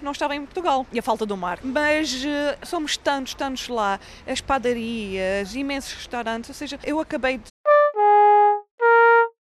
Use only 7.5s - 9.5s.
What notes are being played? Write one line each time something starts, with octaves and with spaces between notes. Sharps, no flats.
D5
G#4
A#4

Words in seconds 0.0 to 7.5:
que não estava em Portugal e a falta do mar. Mas uh, somos tantos, tantos lá, as padarias, imensos restaurantes, ou seja, eu acabei de